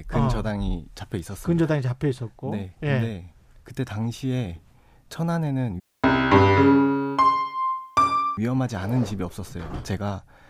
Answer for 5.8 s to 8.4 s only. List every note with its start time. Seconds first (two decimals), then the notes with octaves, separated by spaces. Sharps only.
6.04 C2
6.32 G2
6.57 C#3
7.19 C6
7.97 D6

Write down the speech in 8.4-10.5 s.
위험하지 않은 집이 없었어요. 제가